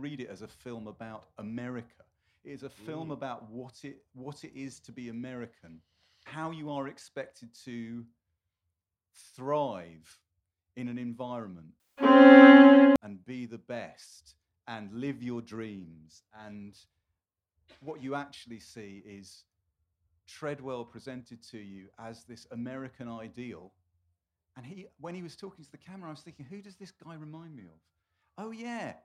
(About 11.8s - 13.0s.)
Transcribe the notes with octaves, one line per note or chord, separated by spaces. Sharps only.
C4 C#4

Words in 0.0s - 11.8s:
read it as a film about America. It is a film mm. about what it what it is to be American, how you are expected to thrive in an environment